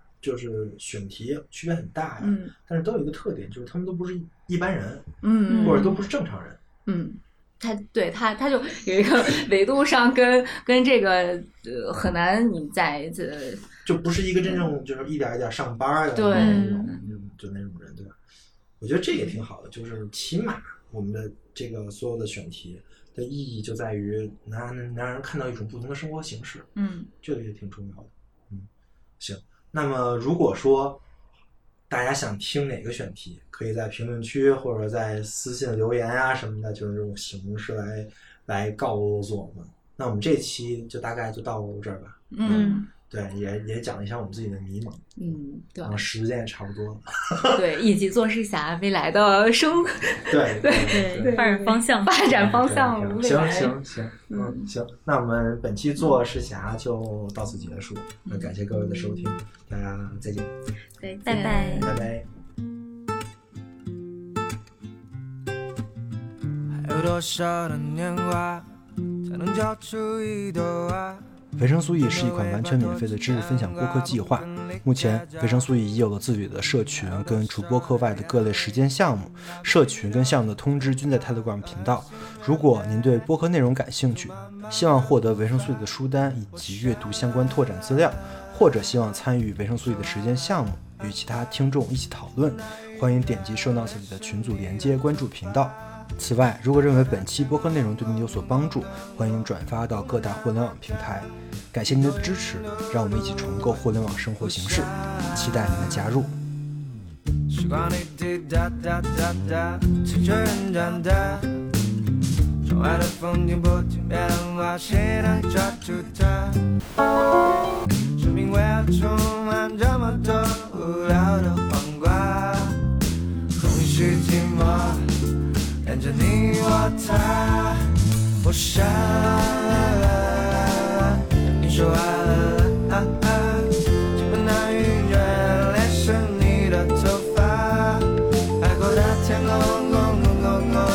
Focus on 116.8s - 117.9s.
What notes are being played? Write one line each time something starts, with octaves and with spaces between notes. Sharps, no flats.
A3 C#4
B5 D6
F4
F#4 C5
G5 C6 D6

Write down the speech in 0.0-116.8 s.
就是选题区别很大呀，嗯但是都有一个特点，就是他们都不是一般人，嗯，或者都不是正常人。嗯，他对他他就有一个 维度上跟跟这个呃很难你在这就不是一个真正就是一点一点上班的对那种那种就那种人，对吧？我觉得这也挺好的，就是起码我们的这个所有的选题的意义就在于能让能让人看到一种不同的生活形式，嗯这个也挺重要的。嗯，行。那么如果说大家想听哪个选题，可以在评论区或者在私信留言啊什么的，就是这种形式来来告诉我们。那我们这期就大概就到这儿吧。嗯对，也也讲一下我们自己的迷茫，嗯，对然后时间也差不多了。对，以及做事侠未来的生对对对，发展方向。发展方向行行行，嗯行，那我们本期做事侠就到此结束，那感谢各位的收听，大家再见，对，拜拜。拜拜。还有多少的年华才能交出一朵花？维生素 E 是一款完全免费的知识分享播客计划。目前，维生素 E 已有了自己的社群，跟除播客外的各类实践项目。社群跟项目的通知均在 Telegram 频道。如果您对播客内容感兴趣，希望获得维生素 E 的书单以及阅读相关拓展资料，或者希望参与维生素 E 的实践项目，与其他听众一起讨论，欢迎点击 show notes 里的群组连接，关注频道。此外，如果认为本期播客内容对您有所帮助，欢迎转发到各大互联网平台。感谢您的支持，让我们一起重构互联网生活形式，期待您的加入。时光里滴答答答答，随着人长大，窗外的风景不停变化，谁能抓住它？